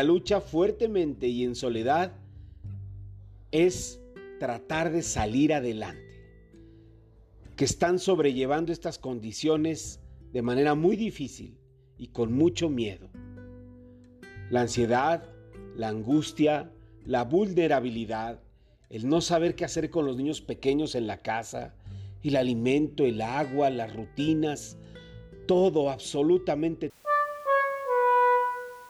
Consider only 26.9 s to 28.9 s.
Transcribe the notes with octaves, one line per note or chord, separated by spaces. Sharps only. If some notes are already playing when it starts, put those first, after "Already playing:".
D5
C#5
B4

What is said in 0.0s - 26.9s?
lucha fuertemente y en soledad es tratar de salir adelante, que están sobrellevando estas condiciones de manera muy difícil y con mucho miedo. La ansiedad, la angustia, la vulnerabilidad, el no saber qué hacer con los niños pequeños en la casa, el alimento, el agua, las rutinas, todo, absolutamente